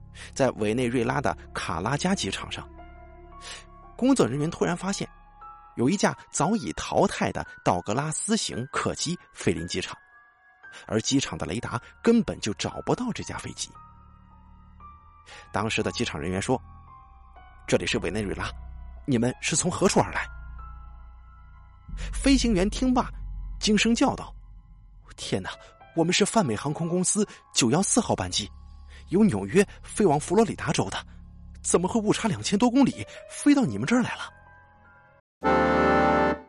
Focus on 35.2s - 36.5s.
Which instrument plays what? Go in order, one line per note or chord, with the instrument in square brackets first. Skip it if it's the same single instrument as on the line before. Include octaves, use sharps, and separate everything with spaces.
[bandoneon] D#2 F3 G3 C4 D4 A4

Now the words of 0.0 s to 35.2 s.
在委内瑞拉的卡拉加机场上，工作人员突然发现，有一架早已淘汰的道格拉斯型客机飞临机场，而机场的雷达根本就找不到这架飞机。当时的机场人员说：“这里是委内瑞拉，你们是从何处而来？”飞行员听罢，惊声叫道：“天哪！”我们是泛美航空公司九幺四号班机，由纽约飞往佛罗里达州的，怎么会误差两千多公里飞到你们这儿来了？